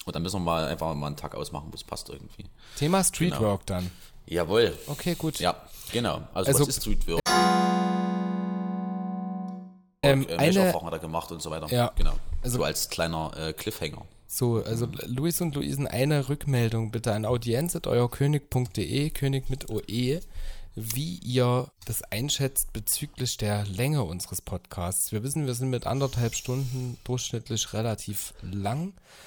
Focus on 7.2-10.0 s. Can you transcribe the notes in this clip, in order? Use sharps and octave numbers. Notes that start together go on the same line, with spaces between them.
F#3 G#3 B3 F4 G#4 D5